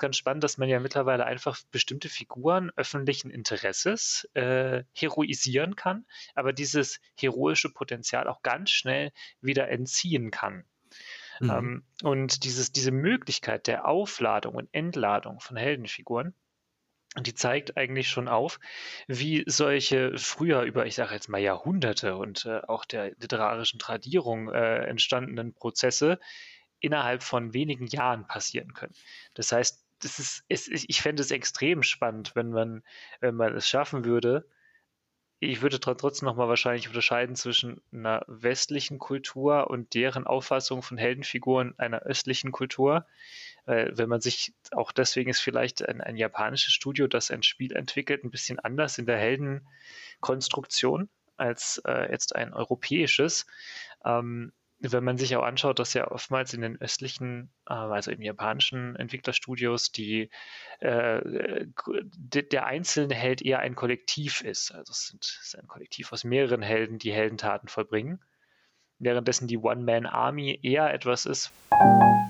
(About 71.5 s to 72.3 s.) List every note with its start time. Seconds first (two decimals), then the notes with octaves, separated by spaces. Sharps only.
71.72 G#5
71.80 A#2 G3 G5
72.01 G#5